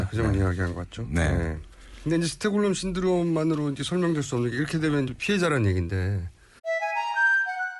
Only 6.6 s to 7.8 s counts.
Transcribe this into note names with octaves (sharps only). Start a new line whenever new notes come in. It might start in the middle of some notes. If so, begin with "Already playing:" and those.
E5
G#5
A#5
G6
F#5
F#6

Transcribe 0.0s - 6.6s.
네, 그 점을 네. 이야기한 것 같죠. 네. 근데 이제 스테골름 신드롬만으로 이제 설명될 수 없는 게 이렇게 되면 피해자라는 얘기인데,